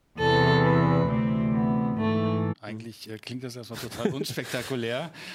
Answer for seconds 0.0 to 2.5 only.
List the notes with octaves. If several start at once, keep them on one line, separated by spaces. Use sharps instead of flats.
E2 C3 E3 A4
B4
D2 C3 E3 C4
B3
G#2 E3 A3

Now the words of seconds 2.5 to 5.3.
Eigentlich äh, klingt das erstmal total unspektakulär,